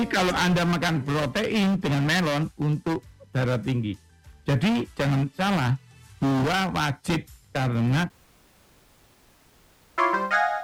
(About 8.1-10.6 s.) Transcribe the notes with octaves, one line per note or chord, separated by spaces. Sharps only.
E4 F4 C#5 C6 D6
G3 C5
D#5 F5 F#5 G#5 G#6 A#6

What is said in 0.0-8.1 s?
kalau Anda makan protein dengan melon untuk darah tinggi. Jadi jangan salah, buah wajib karena